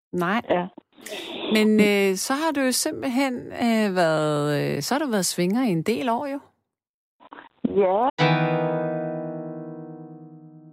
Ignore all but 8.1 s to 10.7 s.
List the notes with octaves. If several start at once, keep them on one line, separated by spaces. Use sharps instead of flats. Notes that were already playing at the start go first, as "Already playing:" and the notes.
D#3 E3 B3 D#4 B4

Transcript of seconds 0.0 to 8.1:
Nej. Ja. Men øh, så har du jo simpelthen øh, været, øh, så har du været svinger i en del år jo. Ja,